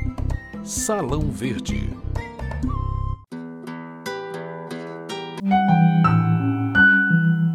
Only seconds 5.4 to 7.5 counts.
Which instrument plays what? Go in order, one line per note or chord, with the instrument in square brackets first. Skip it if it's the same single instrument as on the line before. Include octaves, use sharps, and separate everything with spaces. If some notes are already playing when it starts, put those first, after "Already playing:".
Already playing: [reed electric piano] G3
[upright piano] F#5
[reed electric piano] E3 [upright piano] G5
[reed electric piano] A2 [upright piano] E6
[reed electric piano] C#4
[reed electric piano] G3 [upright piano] F#6
[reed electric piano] E3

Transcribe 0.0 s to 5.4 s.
Salão Verde